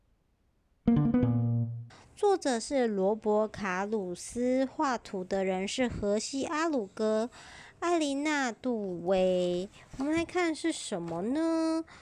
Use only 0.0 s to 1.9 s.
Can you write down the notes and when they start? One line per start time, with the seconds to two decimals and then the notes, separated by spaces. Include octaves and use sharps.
0.87 A#3
0.96 D3
1.05 A#3
1.14 B3
1.23 A#2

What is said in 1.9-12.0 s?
作者是罗伯·卡鲁斯，画图的人是荷西·阿鲁戈。艾琳娜·杜威，我们来看是什么呢？